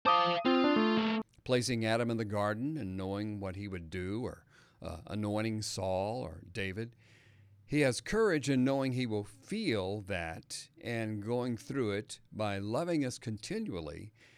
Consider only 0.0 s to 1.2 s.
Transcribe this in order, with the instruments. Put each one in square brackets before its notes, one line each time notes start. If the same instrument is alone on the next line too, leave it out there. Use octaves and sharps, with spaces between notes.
[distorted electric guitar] C5 F5 [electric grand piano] A5 D6 D#6
[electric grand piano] C4 [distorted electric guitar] F4
[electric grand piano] D4
A3
[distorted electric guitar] A#3 A4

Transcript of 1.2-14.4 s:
placing Adam in the garden and knowing what he would do, or uh, anointing Saul or David. He has courage in knowing he will feel that and going through it by loving us continually